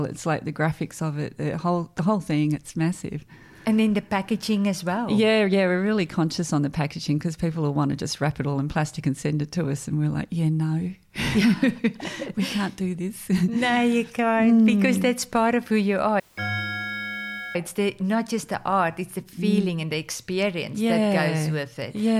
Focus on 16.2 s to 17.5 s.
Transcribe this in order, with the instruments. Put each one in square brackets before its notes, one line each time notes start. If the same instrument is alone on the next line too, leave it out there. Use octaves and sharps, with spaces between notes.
[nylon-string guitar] G#2 [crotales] F6 G#6 C#7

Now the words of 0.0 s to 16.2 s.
It's like the graphics of it the whole the whole thing it's massive and then the packaging as well. yeah yeah we're really conscious on the packaging because people will want to just wrap it all in plastic and send it to us and we're like yeah no we can't do this No, you can't because that's part of who you are.